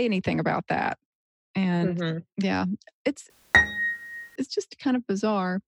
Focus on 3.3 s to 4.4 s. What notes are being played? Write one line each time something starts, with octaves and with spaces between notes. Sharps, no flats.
A#6